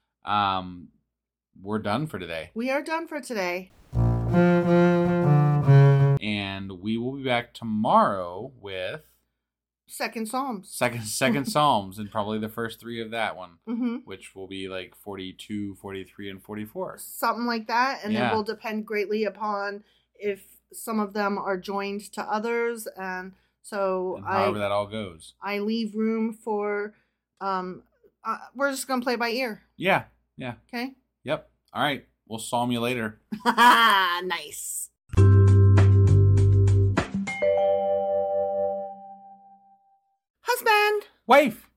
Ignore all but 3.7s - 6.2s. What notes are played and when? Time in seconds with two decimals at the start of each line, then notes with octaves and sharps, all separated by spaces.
3.94 A#1
4.31 F3
4.66 F3
5.23 D3
5.65 C#3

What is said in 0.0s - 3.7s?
um, we're done for today, We are done for today.